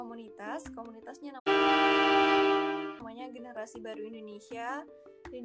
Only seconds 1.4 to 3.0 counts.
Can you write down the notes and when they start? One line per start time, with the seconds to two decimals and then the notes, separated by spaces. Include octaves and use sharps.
1.47 D#3 E4 G4